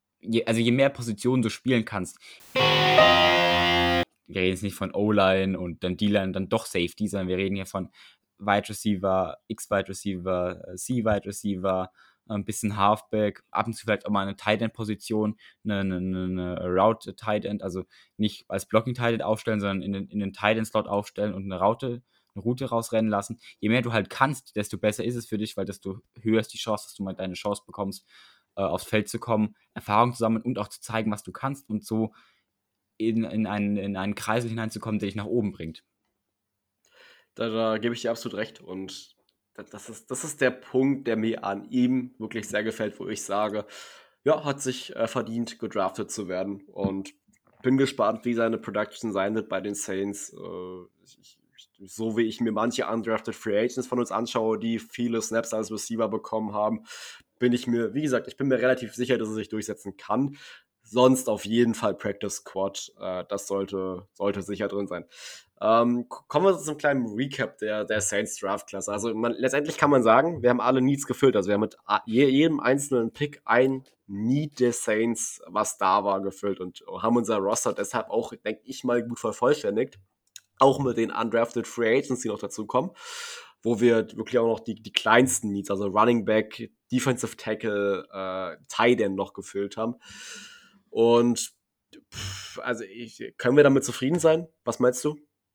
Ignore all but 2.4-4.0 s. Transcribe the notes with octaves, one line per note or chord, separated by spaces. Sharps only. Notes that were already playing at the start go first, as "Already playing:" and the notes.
C4 F#4
C4 F4 D#5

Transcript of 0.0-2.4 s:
je, also je mehr Positionen du spielen kannst,